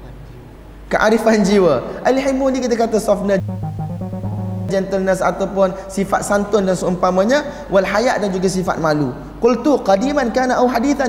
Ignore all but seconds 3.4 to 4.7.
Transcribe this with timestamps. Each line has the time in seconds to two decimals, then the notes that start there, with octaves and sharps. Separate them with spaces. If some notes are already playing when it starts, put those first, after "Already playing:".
Already playing: G#2
3.48 F#3
3.63 D#3
3.79 D#3
3.89 F3
4.01 F#3
4.13 F#3
4.23 G#2 F#3
4.31 F3
4.38 F#3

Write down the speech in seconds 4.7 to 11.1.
gentleness ataupun sifat santun dan seumpamanya wal hayat dan juga sifat malu. Qultu qadiman kana au hadithan